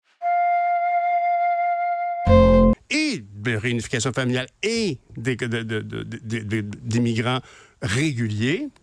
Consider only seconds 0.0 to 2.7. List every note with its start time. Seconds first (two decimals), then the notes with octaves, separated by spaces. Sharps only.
0.22 F5
2.27 F1 C5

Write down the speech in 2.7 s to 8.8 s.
et de réunification familiale et d'immigrants réguliers.